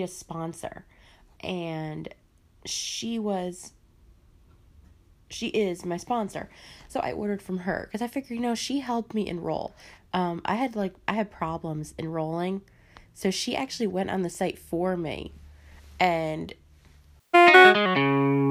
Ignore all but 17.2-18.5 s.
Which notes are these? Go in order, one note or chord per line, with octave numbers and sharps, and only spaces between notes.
F4
D#4
C#4 F#4
G#3
G#3
F#3
C#3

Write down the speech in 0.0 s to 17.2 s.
a sponsor, and she was she is my sponsor. So I ordered from her because I figured, you know, she helped me enroll. Um, I had like I had problems enrolling, so she actually went on the site for me, and